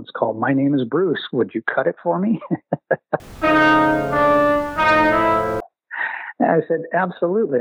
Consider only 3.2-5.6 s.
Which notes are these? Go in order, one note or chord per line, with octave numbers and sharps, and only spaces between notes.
C#3 F3 A3 D#4
D4
A2 F3 A3 D#4
E4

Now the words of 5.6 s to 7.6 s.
I said, absolutely.